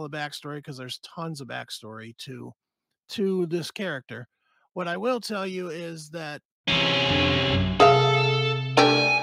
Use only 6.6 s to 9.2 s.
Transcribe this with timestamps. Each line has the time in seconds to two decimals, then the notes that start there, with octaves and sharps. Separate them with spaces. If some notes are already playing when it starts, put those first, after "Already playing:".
6.68 C3 D#3 E3 C#4
7.08 F2 D3
7.48 A#1 F#2
7.80 C3 G#4 A4 E5 F5
8.77 A3 D4 G4 G#5